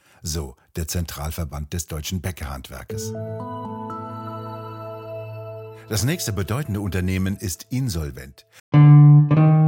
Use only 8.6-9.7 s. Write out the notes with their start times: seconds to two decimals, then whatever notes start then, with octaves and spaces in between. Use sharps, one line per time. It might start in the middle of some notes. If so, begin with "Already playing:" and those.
8.74 D3
9.31 D3
9.37 D#3